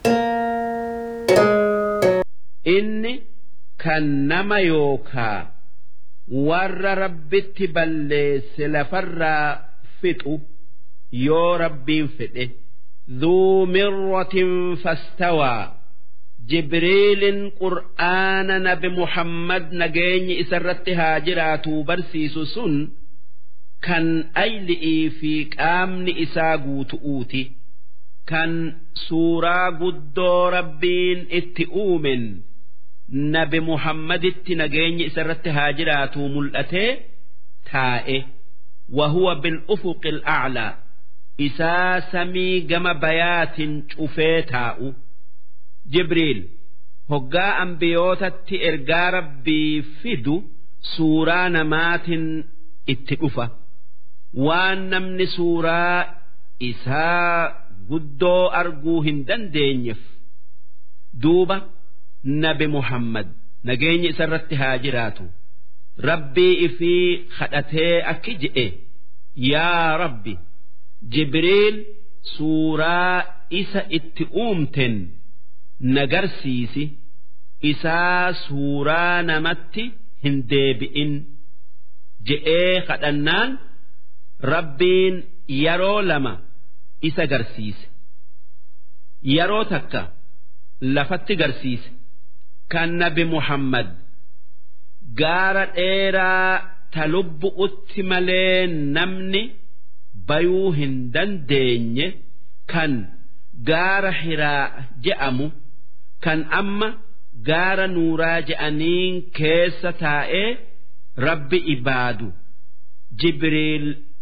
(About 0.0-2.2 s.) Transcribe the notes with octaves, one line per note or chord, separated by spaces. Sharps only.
A#3
F#3
G#3
F#3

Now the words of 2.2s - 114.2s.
Inni kan nama yookaa warra rabbitti balleesse lafarraa fixu yoo rabbiin fedhe ذو مرة فاستوى جبريل قرآن نبي محمد نجيني إسرت هاجرات برسيس سن كان أيلئي في قامن إساقو تؤوتي كان سورة قدو ربين اتئومن نبي محمد نجيني إسرت هاجرات ملأته تائه وهو بالأفق الأعلى isaa samii gama bayaatin cufee taa'u. Jibriil hoggaa ambiyootatti ergaa rabbii fidu suuraa namaatin itti dhufa. Waan namni suuraa isaa guddoo arguu hin dandeenyeef. Duuba nabi muhammad nageenyi isarratti haa jiraatu. Rabbii ifii kadhatee akki je'e. Yaa rabbi jibriil suuraa isa itti uumten nagarsiisi. Isaa suuraa namatti hin deebi'in. Je'ee kadhannaan rabbiin yeroo lama isa garsiise. Yeroo takka lafatti garsiise. Kan nabi muhammad gaara dheeraa ta lubbu'utti malee namni bayuu hin dandeenye kan gaara hiraa je'amu kan amma gaara nuuraa je'aniin keessa taa'ee rabbi ibaadu jibriil